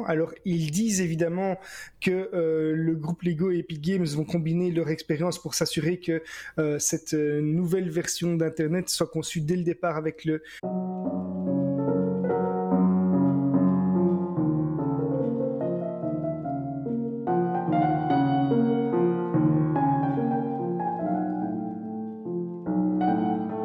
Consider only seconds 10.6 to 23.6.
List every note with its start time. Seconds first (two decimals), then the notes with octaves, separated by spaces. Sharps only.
10.63 F#3 D#5
11.05 F#2 D5
11.46 C#3 C#5
11.78 A4
11.87 F#2 A#4
12.24 B4
12.29 F#3 A#4
12.71 F#2
13.13 C#3
13.54 F#2
13.95 F3
14.37 D#2
14.78 C#3 A4
14.99 A#4
15.11 C5
15.20 A#3 B4
15.40 C5
15.61 F3 D#5
15.81 E5
16.03 D#2 E5
16.24 E5
16.44 C#3 F5
16.86 A#3
17.27 F3 F#5
17.55 G5
17.68 D#2 F5
17.82 F#5
18.10 C#3 F#5
18.51 A#3
18.93 F3
19.34 D#2
19.75 C#3 G#5
20.03 G5
20.17 A#3
20.31 G5
20.59 F3
20.80 G#5
20.86 G5
20.99 B1 E5
21.06 F5
21.14 F#5
21.41 A2 G5
21.83 A3
22.25 F3
22.66 B1
23.01 F#5
23.07 A2 G5
23.49 A3